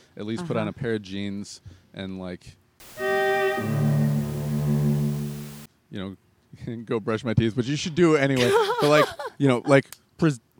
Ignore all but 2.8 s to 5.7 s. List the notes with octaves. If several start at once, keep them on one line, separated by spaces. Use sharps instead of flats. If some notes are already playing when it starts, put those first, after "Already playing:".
G4 D#5
A2 D3
D2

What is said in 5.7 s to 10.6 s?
you know, go brush my teeth, but you should do it anyway. but like, you know, like pres-